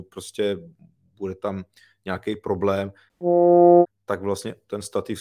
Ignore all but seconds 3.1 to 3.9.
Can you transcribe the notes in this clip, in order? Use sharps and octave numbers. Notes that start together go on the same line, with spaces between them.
F3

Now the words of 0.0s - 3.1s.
prostě bude tam nějaký problém,